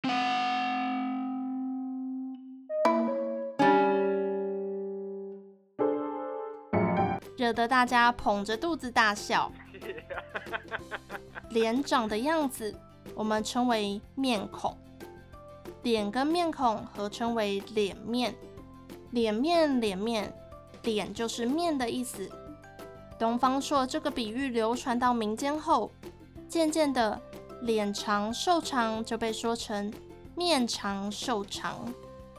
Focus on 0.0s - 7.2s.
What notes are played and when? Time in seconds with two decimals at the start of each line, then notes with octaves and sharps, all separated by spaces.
0.05 C4 F#5
2.69 D#5
2.85 A#3 E4
3.08 C#5
3.59 G3 C#4
5.79 D4 G#4 A4 C5
6.73 A1 F#2 F3 G#4 E5 C#7
6.97 C2 G2 G5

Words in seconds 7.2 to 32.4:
惹得大家捧着肚子大笑。脸长的样子，我们称为面孔。脸跟面孔合称为脸面。脸面，脸面，脸就是面的意思。东方朔这个比喻流传到民间后，渐渐的。脸长寿长就被说成面长寿长，